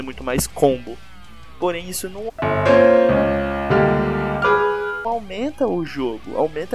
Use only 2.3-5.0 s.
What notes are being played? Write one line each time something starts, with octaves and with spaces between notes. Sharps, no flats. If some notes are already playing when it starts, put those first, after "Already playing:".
G1 E5
A#3 C4 C#4 F4 C5 C#5
C#2 C#4
C#2 D3 G3 A#3 G4 F6
G#4 B4 D6 F6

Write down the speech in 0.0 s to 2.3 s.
muito mais combo. Porém, isso não